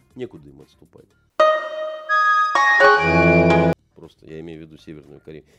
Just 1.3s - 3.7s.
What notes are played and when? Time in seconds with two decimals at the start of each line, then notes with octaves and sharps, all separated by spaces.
1.40 D#5
2.09 D#6 G#6
2.55 G#5 C#6 A#6
2.80 G#4 C#5 G5 C#6 F#6
2.99 F2 E3 D7
3.50 G#3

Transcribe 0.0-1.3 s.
некуда им отступать.